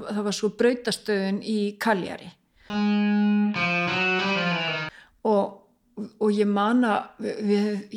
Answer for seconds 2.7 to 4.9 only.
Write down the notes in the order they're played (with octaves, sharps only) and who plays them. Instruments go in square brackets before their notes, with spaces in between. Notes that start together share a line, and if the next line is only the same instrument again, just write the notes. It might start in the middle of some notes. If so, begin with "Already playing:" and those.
Already playing: [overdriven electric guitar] G#3
F3
F#3
G3
F3
E3
D#3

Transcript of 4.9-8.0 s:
og, og ég man að við,